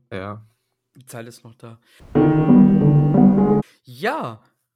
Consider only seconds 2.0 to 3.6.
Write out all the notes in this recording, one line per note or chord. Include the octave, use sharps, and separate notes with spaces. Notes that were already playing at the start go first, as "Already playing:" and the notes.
D3 D#3
G3 B3
D3
G3 B3
G#3
D3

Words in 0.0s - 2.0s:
Ja. Die Zeit ist noch da.